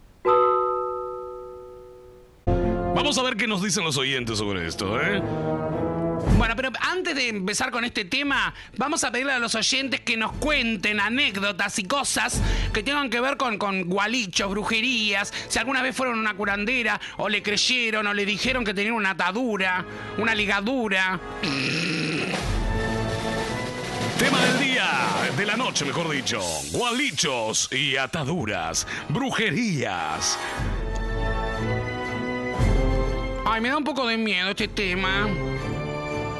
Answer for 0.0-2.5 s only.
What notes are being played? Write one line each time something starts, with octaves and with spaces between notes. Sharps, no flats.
F#4 B4 A5 D#6 E6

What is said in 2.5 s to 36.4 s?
Vamos a ver qué nos dicen los oyentes sobre esto, ¿eh? Bueno, pero antes de empezar con este tema, vamos a pedirle a los oyentes que nos cuenten anécdotas y cosas que tengan que ver con, con gualichos, brujerías, si alguna vez fueron a una curandera o le creyeron o le dijeron que tenían una atadura, una ligadura. Tema del día, de la noche, mejor dicho. Gualichos y ataduras, brujerías. Ay, me da un poco de miedo este tema.